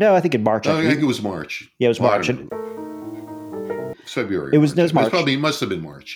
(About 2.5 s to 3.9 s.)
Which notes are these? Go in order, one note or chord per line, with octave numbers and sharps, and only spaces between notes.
A3 A#4
D#4
A2
D#4
G3 A4
A#4
C3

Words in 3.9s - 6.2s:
It was February. It was- no, it was probably it must have been March.